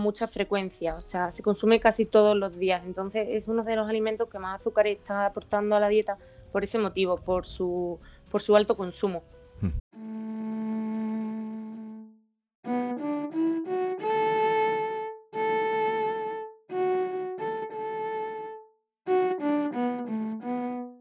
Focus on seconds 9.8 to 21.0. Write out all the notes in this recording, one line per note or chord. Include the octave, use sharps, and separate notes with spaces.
A3
B3
D4
E4
F#4
A4
A4
F#4
A4
A4
F#4
D4
B3
A3
B3